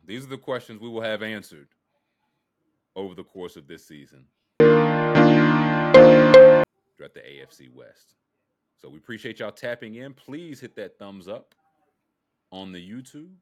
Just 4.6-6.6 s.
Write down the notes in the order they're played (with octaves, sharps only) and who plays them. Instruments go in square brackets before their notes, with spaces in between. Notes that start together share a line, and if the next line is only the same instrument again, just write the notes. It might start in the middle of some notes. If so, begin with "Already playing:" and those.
Already playing: [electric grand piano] D#3 A#3 D4 F4 [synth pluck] A#4
[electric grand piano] D#3 A#3 D4 F4
[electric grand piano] D#3 A#3 D4 F4 [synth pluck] C5
[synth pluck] C5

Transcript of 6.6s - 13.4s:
throughout the AFC West. So we appreciate y'all tapping in. Please hit that thumbs up on the YouTube.